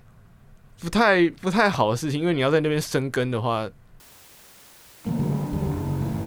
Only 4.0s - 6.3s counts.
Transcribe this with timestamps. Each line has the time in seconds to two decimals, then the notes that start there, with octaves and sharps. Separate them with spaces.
5.06 C#3 E3 A3 A#3
5.20 D3 F#3 G#3 D4
5.52 G#1 E2 D3 G3
5.66 F#1
6.01 A2 E3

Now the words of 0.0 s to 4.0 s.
不太不太好的事情，因为你要在那边生根的话，